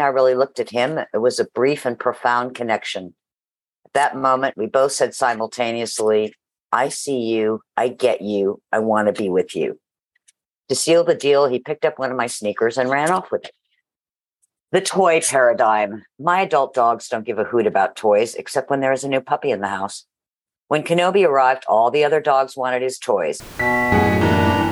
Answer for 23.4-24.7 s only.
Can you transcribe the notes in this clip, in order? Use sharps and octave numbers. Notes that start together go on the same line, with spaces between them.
B2 B6
F#2 A2 G#4 F#5
E3 G3 A#3 D4 A#5